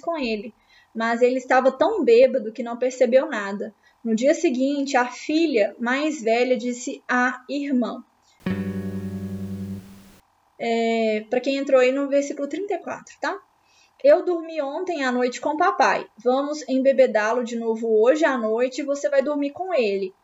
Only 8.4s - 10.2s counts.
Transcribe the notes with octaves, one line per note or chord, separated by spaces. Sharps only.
G2 F#3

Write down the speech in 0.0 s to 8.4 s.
com ele mas ele estava tão bêbado que não percebeu nada. No dia seguinte, a filha mais velha disse à irmã,